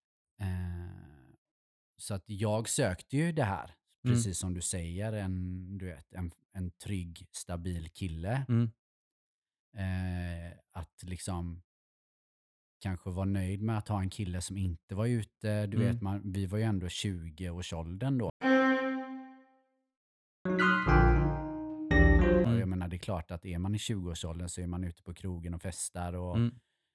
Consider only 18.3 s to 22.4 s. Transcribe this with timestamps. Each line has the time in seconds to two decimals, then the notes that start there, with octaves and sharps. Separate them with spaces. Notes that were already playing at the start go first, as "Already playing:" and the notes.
18.41 C4
20.45 F#3 D#4
20.59 C6 D#6 F6 F#6 B6
20.86 A#1 D3 F4 G5 G#5
21.16 D#4
21.91 A#1 D#2 E3 D4 G4 A#6
22.19 F#3 F4 C5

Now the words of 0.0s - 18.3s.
eh, så att jag sökte ju det här, Mm. precis som du säger, en, du vet, en, en trygg, stabil kille. mm, Eh, att liksom kanske vara nöjd med att ha en kille som inte var ute. Du Mm. vet, man, vi var ju ändå 20-årsåldern då.